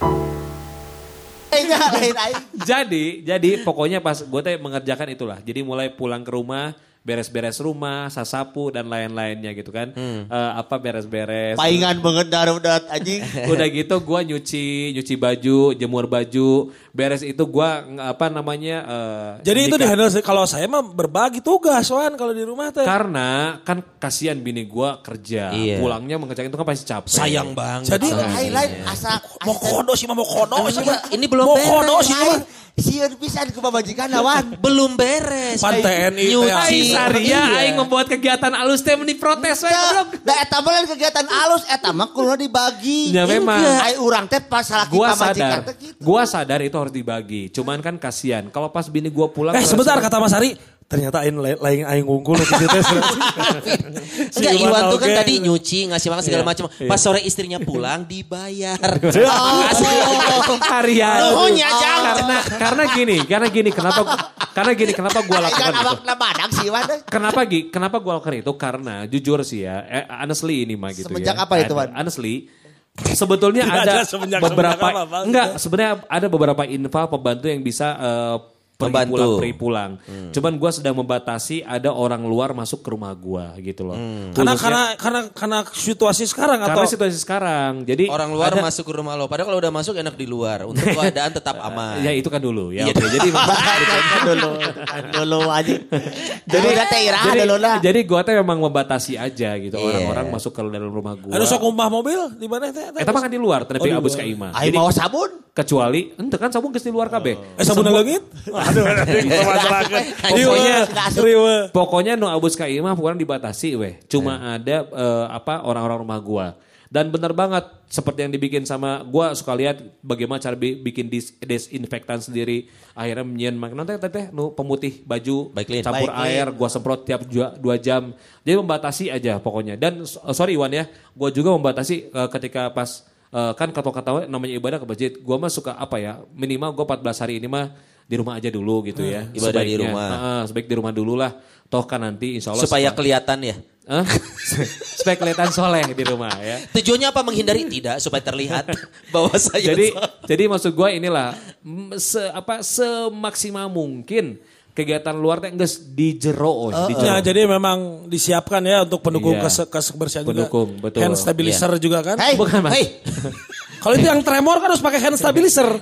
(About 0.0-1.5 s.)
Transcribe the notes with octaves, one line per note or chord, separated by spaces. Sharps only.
D2 E3 B5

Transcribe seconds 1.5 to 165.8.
nya, lain aing. jadi, jadi pokoknya pas gue teh mengerjakan itulah. Jadi mulai pulang ke rumah, beres-beres rumah, sasapu dan lain-lainnya gitu kan. Hmm. Eh, apa beres-beres. Paingan banget darudat anjing. Udah gitu gua nyuci nyuci baju, jemur baju, beres itu gua apa namanya eh, Jadi itu di jika- handle kalau saya mah berbagi tugas Wan kalau di rumah teh. karena kan kasihan bini gua kerja, Iya. pulangnya mengerjakan itu kan pasti capek. Sayang banget. Jadi lain asa mau kodo sih mah mau kodo sih mah. Ini belum mau beres. kodo sih mah. Sieun pisan ku pamajikan lawan. Belum beres. Pan TNI, Nyuci, TNI. Saria Iya. aing membuat kegiatan alus teh meni protes we goblok. Da eta mah lain kegiatan alus eta mah kudu dibagi. Ya, memang. Ai urang teh pas salaki Gua pamajikan sadar, teh gitu. gua sadar itu harus dibagi. Cuman kan kasihan kalau pas bini gua pulang. Eh sebentar kata Mas Ari, ternyata aing lain lain aing unggul di situ Enggak, Iwan tuh kan tadi nyuci, ngasih makan segala Iya, macam. iya. Pas sore istrinya pulang dibayar. Oh, harian. Nuhunnya, Jang. Karena karena gini, karena gini, kenapa karena gini, kenapa gua lakukan itu? Kenapa Gi? Kenapa gue lakukan itu? Karena jujur sih ya, eh, honestly ini mah gitu Semenjak ya. apa itu, Wan? Honestly, sebetulnya ada ada semenjak- beberapa semenjak apa, Bang? enggak sebenarnya ada beberapa info pembantu yang bisa eh, pergi Membantu. pulang pergi pulang. Cuman gue sedang membatasi ada orang luar masuk ke rumah gue gitu loh. Karena Khususnya- karena karena karena situasi sekarang atau karena situasi sekarang. Jadi Orang luar ada- masuk ke rumah lo. Padahal kalau udah masuk enak di luar. Untuk keadaan tetap aman. Ya itu kan dulu ya. Iya, oke. Jadi dulu dulu aja. Jadi teh jadi, dulu lah. jadi gue tuh memang membatasi aja gitu Iya. orang-orang masuk ke dalam rumah gue. Ada sok umpah mobil di mana teh? Eta mah kan di luar, tapi Oh, abus luar. ka imah. Ai Jadi mau sabun. kecuali ente kan sabun geus di luar kabeh. Eh sabun langit? Aduh. Pokoknya riwe. pokoknya nu abus ka imah pokoknya dibatasi weh. Cuma ada eh, apa orang-orang rumah gua. Dan bener banget seperti yang dibikin sama gua suka lihat bagaimana cara bi- bikin dis- desinfektan sendiri. Akhirnya menyen mak nanti teh nu pemutih baju Baik, Lin. campur Baik, Lin. air gua semprot tiap dua, dua jam. Jadi membatasi aja pokoknya. Dan eh, sorry Iwan ya, gua juga membatasi eh, ketika pas eh, kan kata-kata namanya ibadah ke masjid. Gua mah suka apa ya? Minimal gua 14 hari ini mah di rumah aja dulu gitu ya. Hmm, ibadah di Sebaiknya. rumah. Heeh, sebaik di rumah dulu lah. Toh kan nanti insya Allah. Supaya setelah- kelihatan ya. Hah? supaya kelihatan soleh di rumah ya. Tujuannya apa menghindari? Tidak, supaya terlihat bahwa saya Jadi jadi maksud gue inilah se apa semaksimal mungkin kegiatan luar teh geus di jero oh, di jero. Ya, jadi memang disiapkan ya untuk pendukung Iya. kes kebersihan juga. Pendukung, betul. Hand stabilizer juga kan. Hey, Bukan mas. Hey, Kalau itu yang tremor kan harus pakai hand stabilizer.